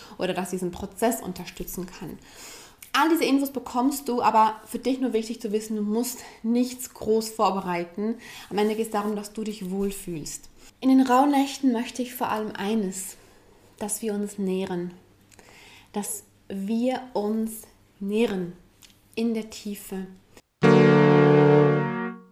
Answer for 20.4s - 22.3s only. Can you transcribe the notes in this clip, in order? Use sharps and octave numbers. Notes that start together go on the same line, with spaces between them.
D2 D3 F#3 A#3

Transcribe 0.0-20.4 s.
oder das diesen Prozess unterstützen kann. All diese Infos bekommst du, aber für dich nur wichtig zu wissen, du musst nichts groß vorbereiten. Am Ende geht es darum, dass du dich wohlfühlst. In den Rauhnächten möchte ich vor allem eines, dass wir uns nähren, dass wir uns nähren in der Tiefe,